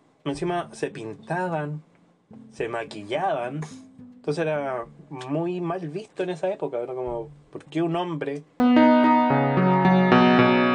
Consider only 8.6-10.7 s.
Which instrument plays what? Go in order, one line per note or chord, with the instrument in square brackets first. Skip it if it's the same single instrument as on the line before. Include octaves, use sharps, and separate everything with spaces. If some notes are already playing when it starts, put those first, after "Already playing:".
Already playing: [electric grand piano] B3
D#4
D#4
C#3
F#3
F#3
B2
B2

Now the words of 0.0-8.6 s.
encima se pintaban, se maquillaban, entonces era muy mal visto en esa época, era como, ¿por qué un hombre